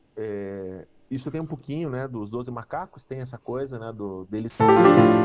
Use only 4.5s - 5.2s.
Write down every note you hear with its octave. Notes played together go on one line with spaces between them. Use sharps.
A2 A4
G4
F3 F4
D4 G4
A2 F4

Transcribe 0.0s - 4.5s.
é, isso tem um pouquinho, né, dos Doze Macacos, tem essa coisa, né, do, dele